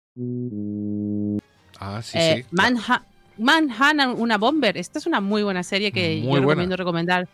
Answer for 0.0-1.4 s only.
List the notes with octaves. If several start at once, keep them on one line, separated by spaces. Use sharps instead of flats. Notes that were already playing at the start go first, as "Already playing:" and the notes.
B2
G#2